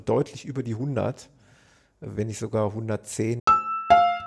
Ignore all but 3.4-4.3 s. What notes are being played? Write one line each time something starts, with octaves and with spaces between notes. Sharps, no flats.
E6
F5